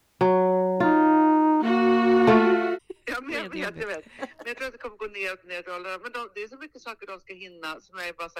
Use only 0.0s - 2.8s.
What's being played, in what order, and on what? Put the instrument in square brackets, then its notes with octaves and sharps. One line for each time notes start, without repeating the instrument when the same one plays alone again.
[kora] F#3
[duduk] D#4 [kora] F4
[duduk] A#3 [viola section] F#4
[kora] A3 F4